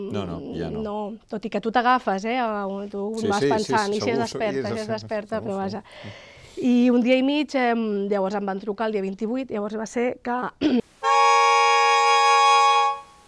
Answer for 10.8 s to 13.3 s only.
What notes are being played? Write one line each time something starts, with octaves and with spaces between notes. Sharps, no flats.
A#4 C#5 G#5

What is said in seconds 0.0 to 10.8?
No, no, ja no. no tot i que tu t'agafes, eh? Tu sí, vas sí, pensant, sí, i si és desperta, si és desperta, però vaja. I un dia i mig, eh, llavors em van trucar el dia 28, llavors va ser que,